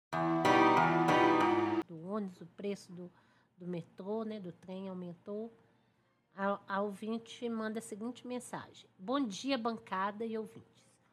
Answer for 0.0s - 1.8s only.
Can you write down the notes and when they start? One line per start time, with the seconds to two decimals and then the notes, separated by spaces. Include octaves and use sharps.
0.12 E2 E4
0.45 B2 G3 B3 D#4
0.77 E2 F4
1.08 B2 G3 B3 D#4
1.40 G#2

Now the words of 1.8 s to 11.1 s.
do ônibus, o preço do, do metrô, né? Do trem aumentou. A, a ouvinte manda a seguinte mensagem: Bom dia, bancada e ouvintes.